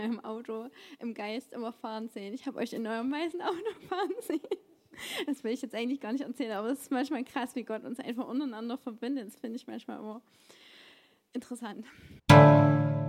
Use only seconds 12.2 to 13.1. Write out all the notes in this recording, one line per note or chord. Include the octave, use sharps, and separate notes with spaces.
A2 D3 E3 A3 E4 F4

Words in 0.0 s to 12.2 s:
eurem Auto im Geist immer fahren sehen. Ich habe euch in eurem weißen Auto fahren sehen. Das will ich jetzt eigentlich gar nicht erzählen, aber es ist manchmal krass, wie Gott uns einfach untereinander verbindet. Das finde ich manchmal immer interessant.